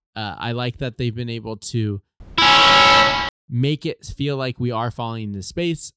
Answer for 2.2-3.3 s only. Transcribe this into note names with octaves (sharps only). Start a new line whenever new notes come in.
C#4 E4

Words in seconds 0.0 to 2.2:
Uh, I like that they've been able to